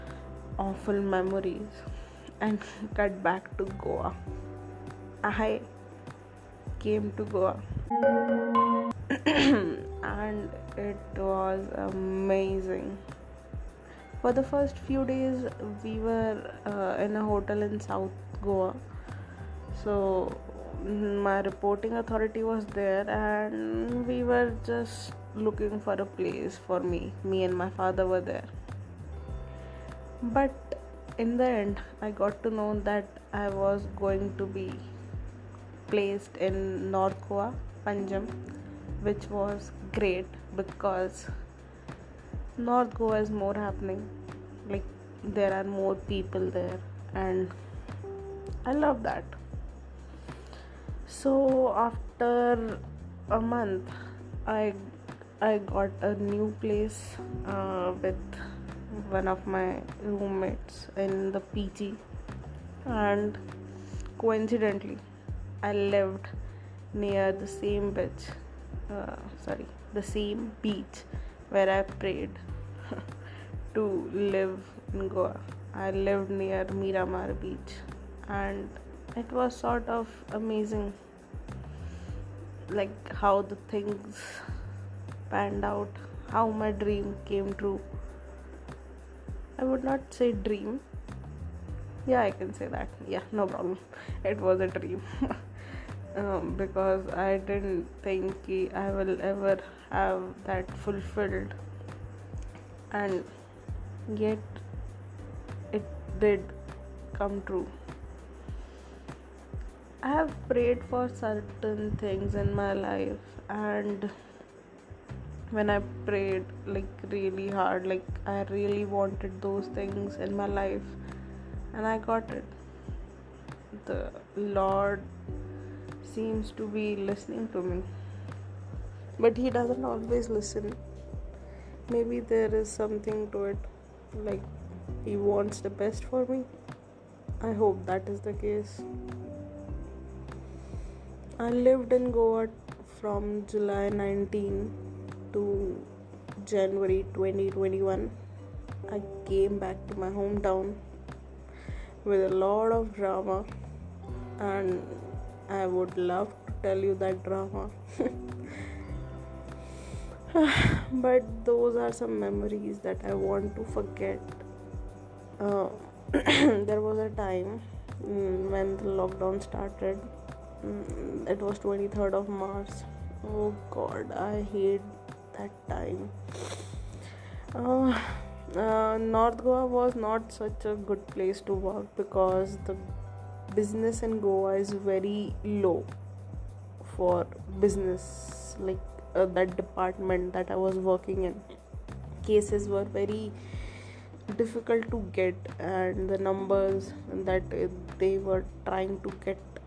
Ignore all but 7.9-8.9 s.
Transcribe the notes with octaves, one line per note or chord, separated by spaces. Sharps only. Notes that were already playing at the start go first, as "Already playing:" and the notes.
Already playing: A#3 G#5
C#5
C#5
C6